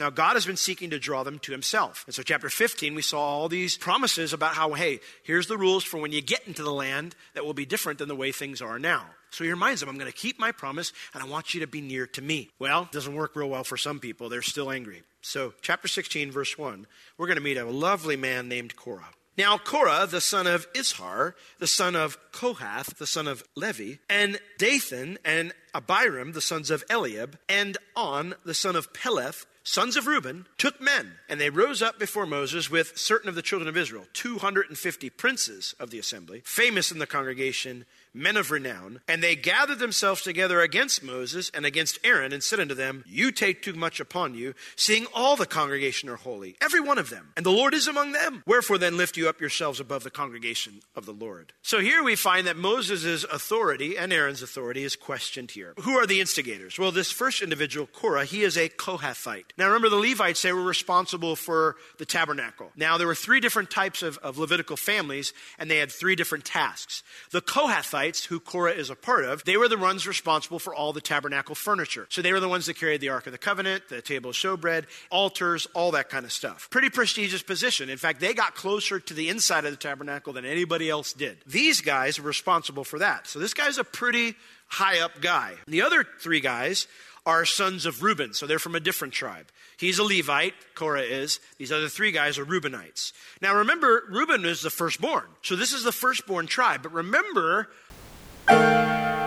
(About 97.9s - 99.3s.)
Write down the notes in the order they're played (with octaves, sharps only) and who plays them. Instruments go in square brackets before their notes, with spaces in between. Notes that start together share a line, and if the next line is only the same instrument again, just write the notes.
[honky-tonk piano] D#3 A3 F5 G5 G6